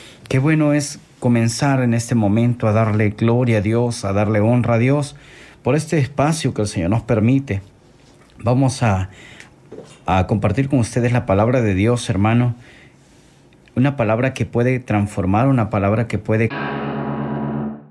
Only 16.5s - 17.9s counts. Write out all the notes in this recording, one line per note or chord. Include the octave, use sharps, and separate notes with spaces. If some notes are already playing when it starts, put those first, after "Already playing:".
D2 C#3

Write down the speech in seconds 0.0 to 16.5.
qué bueno es comenzar en este momento a darle gloria a Dios, a darle honra a Dios por este espacio que el Señor nos permite. Vamos a, a compartir con ustedes la palabra de Dios, hermano. Una palabra que puede transformar, una palabra que puede